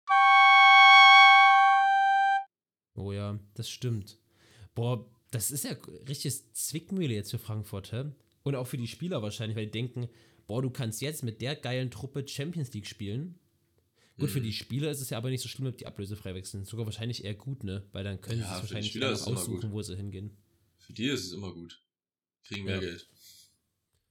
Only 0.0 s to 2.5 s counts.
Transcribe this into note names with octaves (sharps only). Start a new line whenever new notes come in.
G5 C#6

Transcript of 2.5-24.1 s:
Oh ja, das stimmt. Boah, das ist ja richtiges Zwickmühle jetzt für Frankfurt, hä? Und auch für die Spieler wahrscheinlich, weil die denken, boah, du kannst jetzt mit der geilen Truppe Champions League spielen. Gut, Mhm. für die Spieler ist es ja aber nicht so schlimm, ob die ablösefrei wechseln. Sogar wahrscheinlich eher gut, ne? Weil dann können Ja, sie die wahrscheinlich es immer aussuchen, gut. wo sie hingehen. Für die ist es immer gut. Kriegen mehr Ja. Geld.